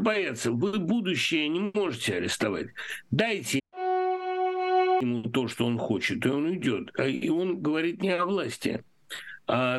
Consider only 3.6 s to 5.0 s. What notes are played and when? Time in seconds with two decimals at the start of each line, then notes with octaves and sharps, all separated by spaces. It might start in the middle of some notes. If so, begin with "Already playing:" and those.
3.75 F#4
4.18 F#4
4.59 F#4